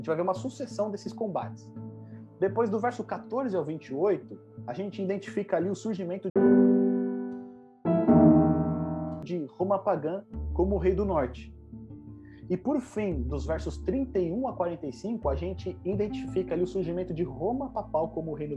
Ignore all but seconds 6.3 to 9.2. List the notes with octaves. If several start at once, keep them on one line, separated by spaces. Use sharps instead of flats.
G3 B3
F3 E4 E5
A#1 E2 D#3 D#4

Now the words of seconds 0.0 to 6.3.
gente vai ver uma sucessão desses combates. Depois do verso 14 ao 28, a gente identifica ali o surgimento